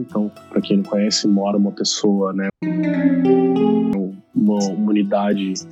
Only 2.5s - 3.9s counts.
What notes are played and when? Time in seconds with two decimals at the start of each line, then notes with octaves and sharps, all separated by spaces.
2.62 F3 D#4
2.83 D4
2.93 C4 C#4
3.24 C#3 G4
3.55 A3 G#4